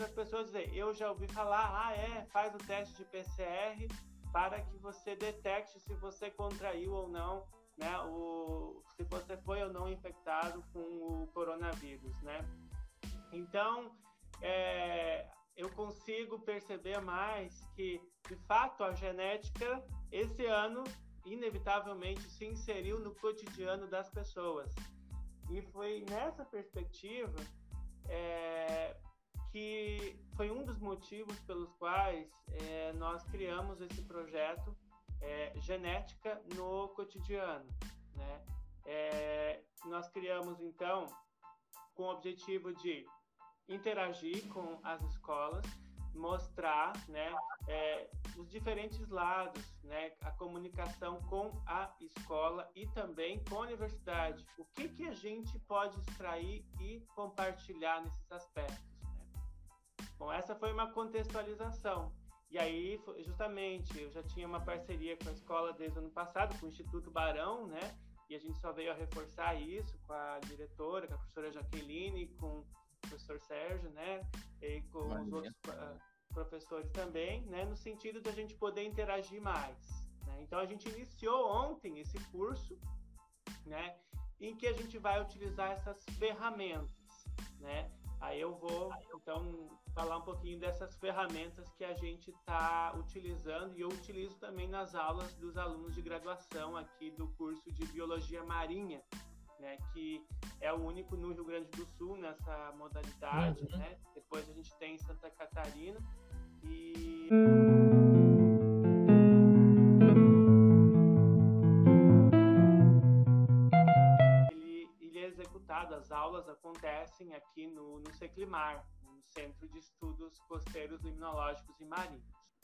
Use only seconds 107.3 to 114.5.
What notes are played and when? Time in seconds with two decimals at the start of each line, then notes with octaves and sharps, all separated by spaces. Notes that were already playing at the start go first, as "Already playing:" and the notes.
Already playing: A3
107.46 B2
107.68 B2
107.92 B2
108.15 F3
108.39 A2
108.61 A2
108.84 F3
109.08 B2 G#3
109.31 B2
109.55 B2
109.77 B2
110.01 E3 A3
110.08 G#3
110.16 A3
110.24 A2
110.47 A2
110.70 E3
110.94 E3
111.16 A2
111.40 A2
111.63 E3
111.86 F3 C4
112.09 A2
112.32 A2 E4
112.57 F3
112.80 B2
113.03 B2
113.27 B2
113.49 B2
113.72 E3 F5
113.88 F5
113.96 C3
114.19 C3 E5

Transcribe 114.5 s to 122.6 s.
ele, ele é executado, as aulas acontecem aqui no, no Seclimar, no Centro de Estudos Costeiros Limnológicos e Marinhos.